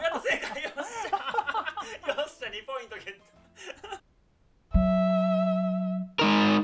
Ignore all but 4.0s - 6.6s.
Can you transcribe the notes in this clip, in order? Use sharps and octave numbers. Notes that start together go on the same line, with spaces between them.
F#3 E5
G#3 D#4 A#4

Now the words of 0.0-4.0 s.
正解。よっしゃ。よっしゃ2ポイントゲット。